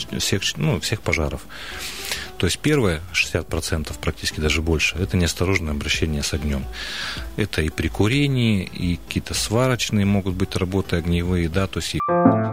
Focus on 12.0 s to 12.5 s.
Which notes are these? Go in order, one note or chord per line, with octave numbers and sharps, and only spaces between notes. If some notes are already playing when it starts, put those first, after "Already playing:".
Already playing: D6
F3
A2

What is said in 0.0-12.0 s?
всех, ну, всех пожаров. То есть первое, 60%, практически даже больше, это неосторожное обращение с огнем. Это и при курении, и какие-то сварочные могут быть работы огневые, да, то есть и